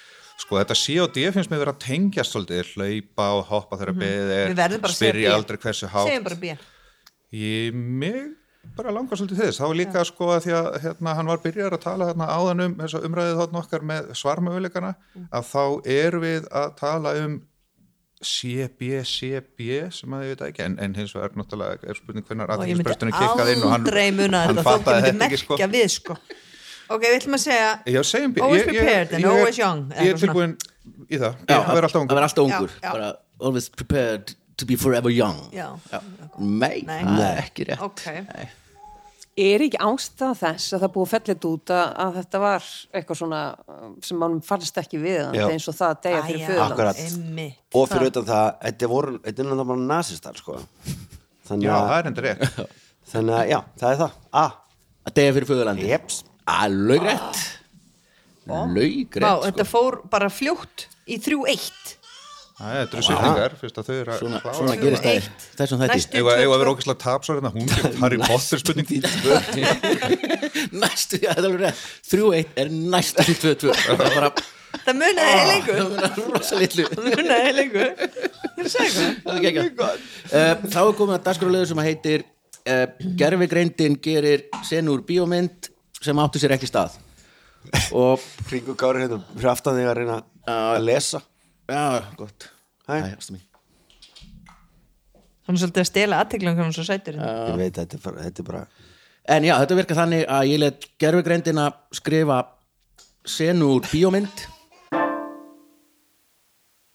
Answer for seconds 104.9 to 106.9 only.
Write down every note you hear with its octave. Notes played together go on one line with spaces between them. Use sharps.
D4 E4 C5 D5 F5 A5